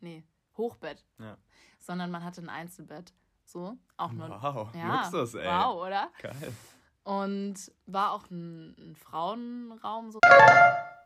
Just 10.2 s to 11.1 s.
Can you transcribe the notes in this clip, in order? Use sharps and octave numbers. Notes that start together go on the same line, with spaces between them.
F5
C#5
A5
F5